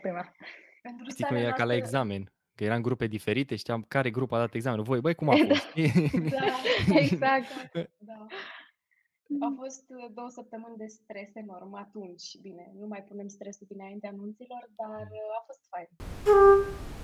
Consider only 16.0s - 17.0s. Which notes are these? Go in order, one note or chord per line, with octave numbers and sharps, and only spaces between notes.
G#4
G4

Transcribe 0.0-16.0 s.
prima. Pentru Știi cum e ca la examen? Că eram grupe diferite, știam care grup a dat examenul. Voi, băi, cum a fost? da, exact. Da. A fost uh, două săptămâni de stres enorm atunci. Bine, nu mai punem stresul dinainte anunților, dar uh, a fost fain.